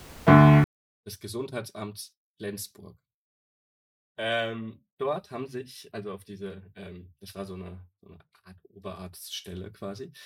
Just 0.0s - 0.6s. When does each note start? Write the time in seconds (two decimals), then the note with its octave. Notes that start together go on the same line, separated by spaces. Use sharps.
0.27 D2 D3 A3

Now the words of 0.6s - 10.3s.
des Gesundheitsamts Flensburg. Ähm, dort haben sich also auf diese ähm, das war so 'ne so 'ne Art Oberarztstelle quasi.